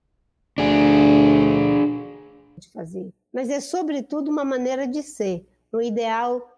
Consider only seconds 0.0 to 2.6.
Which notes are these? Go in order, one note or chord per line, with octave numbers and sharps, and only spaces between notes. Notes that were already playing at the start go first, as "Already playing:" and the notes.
D2 D4 G#4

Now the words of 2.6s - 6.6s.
de fazer, mas é sobretudo uma maneira de ser, um ideal